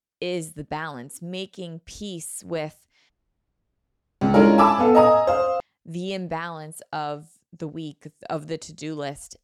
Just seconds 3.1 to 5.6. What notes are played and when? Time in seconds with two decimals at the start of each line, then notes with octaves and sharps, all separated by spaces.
4.21 C#2
4.34 G#3 C#4 D4 E4 F4 A#4
4.58 G#5 A5 B5 D6 E6
4.79 B3 A4 F5
4.95 D#5 G#5 A#5 D#6
5.27 C5 F5